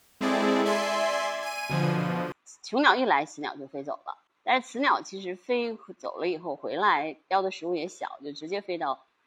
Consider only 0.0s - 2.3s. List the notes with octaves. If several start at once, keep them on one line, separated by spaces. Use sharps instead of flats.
G#3 C4 E4 G#4 A4 D5
D5 E5 G#5 C6
G#5 D#7
B2 D3 F3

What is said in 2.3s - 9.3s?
雄鸟一来，雌鸟就飞走了。但是雌鸟其实飞走了以后回来，叼的食物也小，就直接飞到